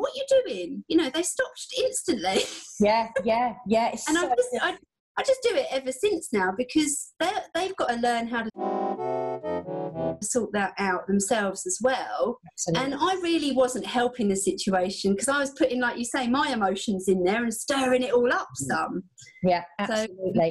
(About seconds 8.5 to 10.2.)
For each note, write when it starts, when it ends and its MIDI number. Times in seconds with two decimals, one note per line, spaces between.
8.57 8.92 55
8.57 8.92 56
8.57 8.92 60
8.57 8.92 64
8.57 8.92 66
8.97 9.35 48
8.97 9.35 66
8.97 9.35 69
9.44 9.58 41
9.44 9.58 53
9.44 9.58 63
9.44 9.58 69
9.44 9.58 75
9.63 9.87 50
9.63 9.87 52
9.63 9.87 54
9.91 10.10 40
9.91 10.10 48
9.91 10.10 52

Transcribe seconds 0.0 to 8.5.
What are you doing? You know, they stopped instantly. Yeah, yeah, yeah. And so I just, I, I just do it ever since now because they they've got to learn how to